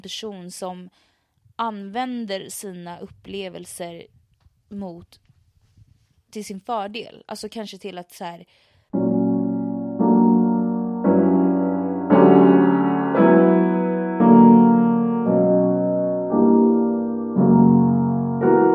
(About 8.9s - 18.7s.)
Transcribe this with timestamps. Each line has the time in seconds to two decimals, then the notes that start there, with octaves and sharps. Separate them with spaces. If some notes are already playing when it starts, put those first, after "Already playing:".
8.93 A#2 F#3 C#4
9.99 F#3 A#3 D4 F#4
11.04 G2 F#3 C#4 E4 B4
12.10 D2 D3 F#3 C#4 G4
13.15 F#3 B3 E4 B4
14.20 D3 F#3 A#3
15.26 B2 F#3 C#4
16.30 G2 E3 A#3 D4 G4
17.36 F#2 C#3 F#3 A#3
18.41 E3 B3 F#4 A#4